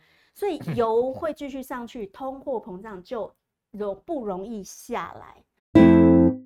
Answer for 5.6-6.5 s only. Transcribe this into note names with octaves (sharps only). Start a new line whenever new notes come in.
F2 A3 C4 E4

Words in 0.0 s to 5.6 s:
所以油会继续上去，通货膨胀就容不容易下来。